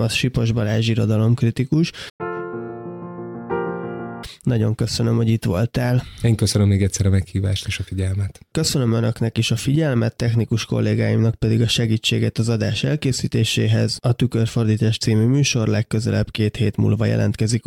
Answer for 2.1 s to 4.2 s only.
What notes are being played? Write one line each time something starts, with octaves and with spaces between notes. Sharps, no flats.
F3 F4 A4
F3
A#2
A#2
F3
F3
A#2
A#2
F3 G4 A#4
F3
A#2
A#2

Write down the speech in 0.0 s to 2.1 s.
az Sipos Balázs irodalomkritikus.